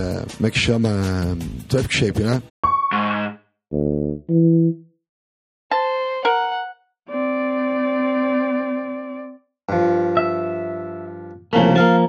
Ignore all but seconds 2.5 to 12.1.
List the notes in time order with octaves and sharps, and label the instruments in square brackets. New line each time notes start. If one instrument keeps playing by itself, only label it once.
[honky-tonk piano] C#6
[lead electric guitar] G#2
[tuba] D2
E3
[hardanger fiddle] C5 [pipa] A5
[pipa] A#4 [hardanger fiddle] F#5
[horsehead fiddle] C4 D5
[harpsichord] G2 F3
[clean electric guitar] E5
[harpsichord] C2 C#3 A3 [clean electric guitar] F3 A#3
[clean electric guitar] F3 A#3 [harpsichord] F5 A5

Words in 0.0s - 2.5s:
como é que chama? Traffic shape, né?